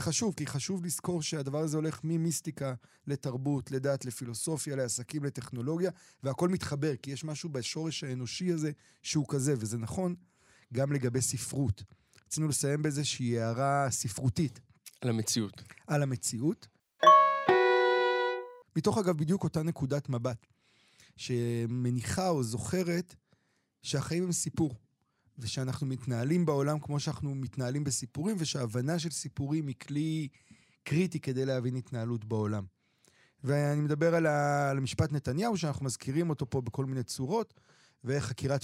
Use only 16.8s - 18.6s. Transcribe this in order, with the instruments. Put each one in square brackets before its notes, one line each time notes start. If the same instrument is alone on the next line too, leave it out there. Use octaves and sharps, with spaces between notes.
[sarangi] C#5 [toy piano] D#5 C#6
[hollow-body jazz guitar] F#4 G4 [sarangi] B4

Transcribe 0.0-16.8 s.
חשוב, כי חשוב לזכור שהדבר הזה הולך ממיסטיקה לתרבות, לדת, לפילוסופיה, לעסקים, לטכנולוגיה, והכל מתחבר, כי יש משהו בשורש האנושי הזה שהוא כזה, וזה נכון גם לגבי ספרות. רצינו לסיים באיזושהי הערה ספרותית. על המציאות. על המציאות,